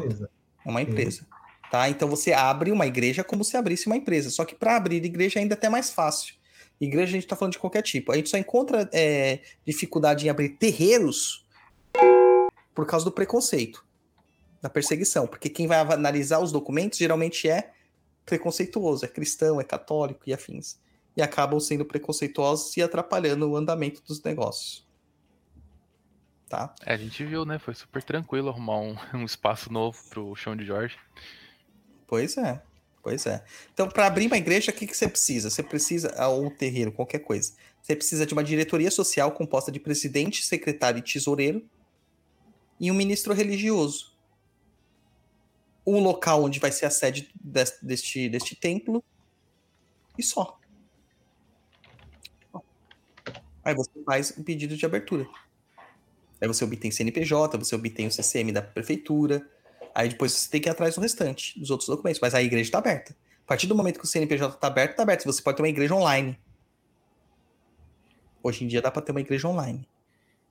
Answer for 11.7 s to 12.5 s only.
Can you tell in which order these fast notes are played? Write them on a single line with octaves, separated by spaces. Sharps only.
B4 G#5 F#4